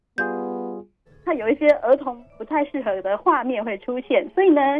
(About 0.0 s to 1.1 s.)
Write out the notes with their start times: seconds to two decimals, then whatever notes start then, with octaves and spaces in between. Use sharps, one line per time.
0.18 G3 B3 F4 G#4 G6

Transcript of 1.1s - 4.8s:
它有一些儿童不太适合的画面会出现，所以呢，